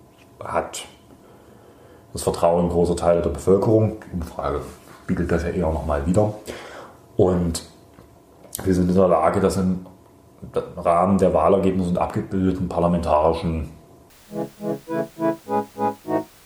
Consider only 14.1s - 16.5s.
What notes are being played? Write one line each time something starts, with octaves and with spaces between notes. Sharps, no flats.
C#3 E3 G#3
C#3 E3 G#3
C#3 E3 A3 E4 B4
C#3 E3 A3 E4 B4
A2 G#3 C#4 G#4 B4
A2 G#3 C#4 G#4 B4
A2 E3 A3 D#4 F#4